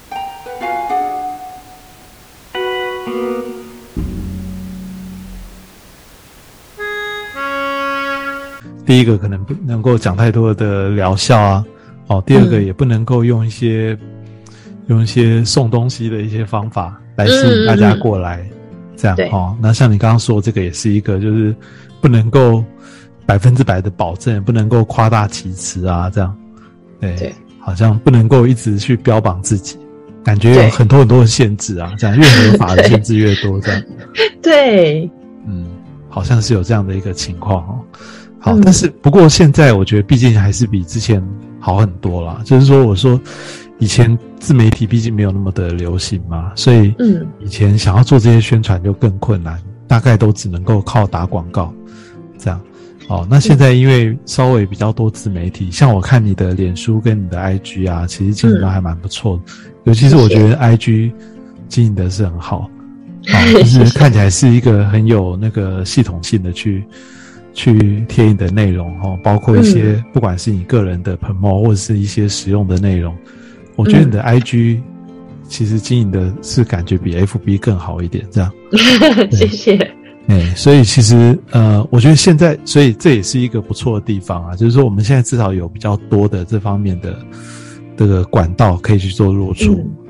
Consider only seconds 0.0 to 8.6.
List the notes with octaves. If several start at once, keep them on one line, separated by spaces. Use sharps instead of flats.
G5 A#5
B4 F#5
F4 F#4 F5 G#5
D4 G#4 F#5
F#4 B4 F#5
A#3 B3
F1 F#3
G#4
C#4